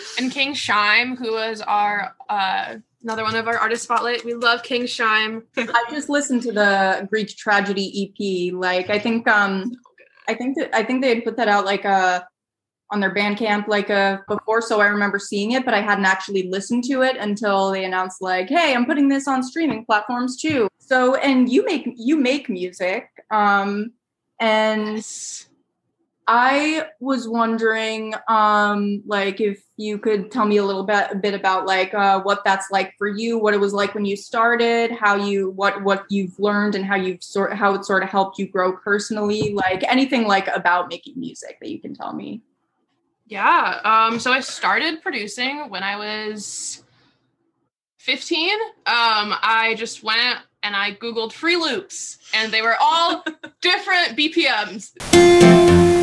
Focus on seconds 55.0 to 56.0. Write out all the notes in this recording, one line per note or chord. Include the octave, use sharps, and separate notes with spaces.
F2 F4
C3 F3 A3 C4
F2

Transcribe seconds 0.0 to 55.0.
And King Shime, who was our uh, another one of our artist spotlight. We love King Shime. I just listened to the Greek tragedy EP. Like I think um I think that I think they had put that out like uh on their Bandcamp like uh before, so I remember seeing it, but I hadn't actually listened to it until they announced like, hey, I'm putting this on streaming platforms too. So and you make you make music. Um and I was wondering, um, like, if you could tell me a little bit, a bit about like uh, what that's like for you, what it was like when you started, how you, what what you've learned, and how you've sort, how it sort of helped you grow personally, like anything like about making music that you can tell me. Yeah. Um, so I started producing when I was 15. Um, I just went and I Googled free loops and they were all different BPMs.